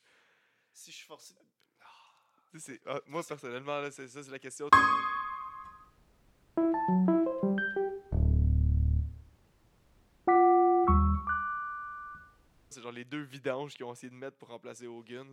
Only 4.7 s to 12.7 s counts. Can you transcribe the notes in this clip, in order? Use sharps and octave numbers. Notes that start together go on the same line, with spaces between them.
C6 C#6 D#6 G#6
E4
A5
F#3
E4
C5
G3
G6
G4
D1
F4 F#5 D6 B6
D#2 G3 C#6 E6
D6 F#6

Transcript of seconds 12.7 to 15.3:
C'est genre les deux vidanges qu'ils ont essayé de mettre pour remplacer Hogan.